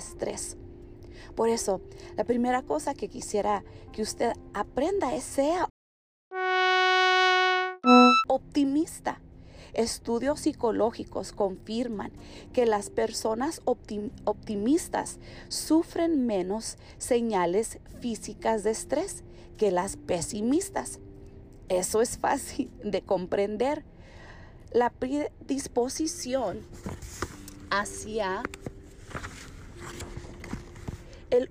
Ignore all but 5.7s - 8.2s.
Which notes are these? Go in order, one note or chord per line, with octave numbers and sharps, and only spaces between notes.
F#4
B3 E6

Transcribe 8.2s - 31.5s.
optimista. Estudios psicológicos confirman que las personas optimistas sufren menos señales físicas de estrés que las pesimistas. Eso es fácil de comprender. La predisposición hacia el